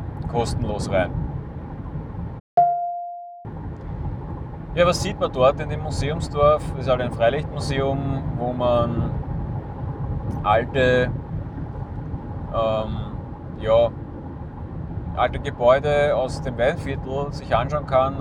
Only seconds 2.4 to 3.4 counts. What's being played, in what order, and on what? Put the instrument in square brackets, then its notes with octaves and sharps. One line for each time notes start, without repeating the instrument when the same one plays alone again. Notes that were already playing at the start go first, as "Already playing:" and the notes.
[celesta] F5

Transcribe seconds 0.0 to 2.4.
kostenlos rein.